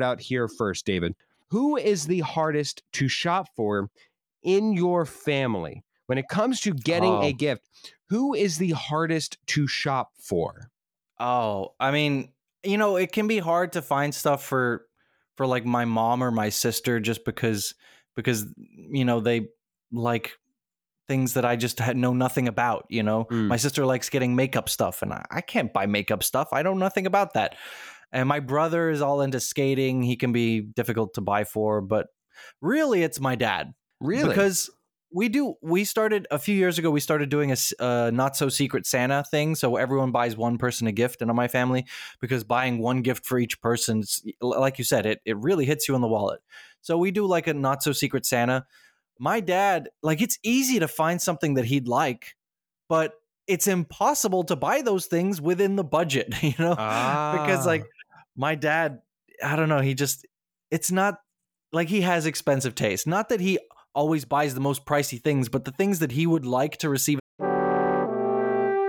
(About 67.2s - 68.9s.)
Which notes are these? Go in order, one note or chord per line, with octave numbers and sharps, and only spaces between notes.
D3 F#3 B3 G4
B2 A3 G4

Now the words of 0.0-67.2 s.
out here first, David. Who is the hardest to shop for in your family? When it comes to getting Oh. a gift, who is the hardest to shop for? Oh, I mean, you know, it can be hard to find stuff for for like my mom or my sister just because because you know they like things that I just had know nothing about. You know, Mm. my sister likes getting makeup stuff, and I, I can't buy makeup stuff. I know nothing about that. And my brother is all into skating. He can be difficult to buy for, but really, it's my dad Really? because we do we started a few years ago we started doing a uh, not so secret santa thing so everyone buys one person a gift in my family because buying one gift for each person it's- like you said it, it really hits you in the wallet. So we do like a not so secret santa. My dad like it's easy to find something that he'd like but it's impossible to buy those things within the budget you know? Because Ah. like my dad i don't know he just it's not like he has expensive taste. Not that he always buys the most pricey things but the things that he would like to receive